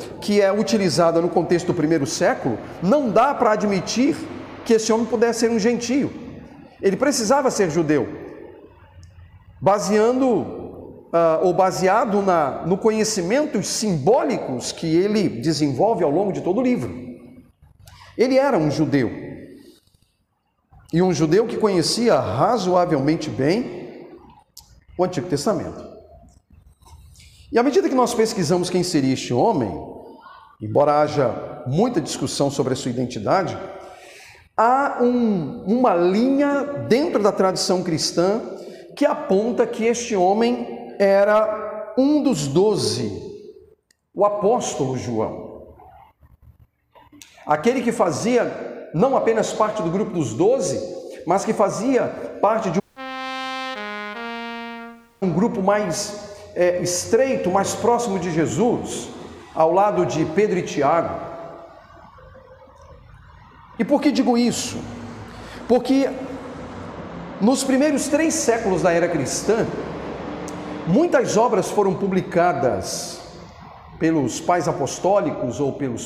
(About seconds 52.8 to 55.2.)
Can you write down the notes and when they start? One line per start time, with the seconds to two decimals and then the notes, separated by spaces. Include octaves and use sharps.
52.99 C4
53.76 G#3
54.15 A#3